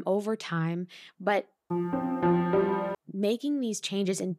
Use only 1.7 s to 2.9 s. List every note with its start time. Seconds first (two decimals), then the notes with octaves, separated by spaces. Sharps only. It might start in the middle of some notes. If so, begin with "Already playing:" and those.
Already playing: F3
1.93 C4
2.22 F3
2.53 G3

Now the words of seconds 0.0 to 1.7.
over time, but